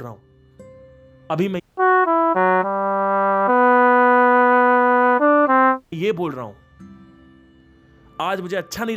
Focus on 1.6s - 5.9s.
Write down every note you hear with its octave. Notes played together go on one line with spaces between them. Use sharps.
F#4
E4
F#3
G3
B3
D4
C4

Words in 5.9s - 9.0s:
ये बोल रहा हूँ। आज मुझे अच्छा नहीं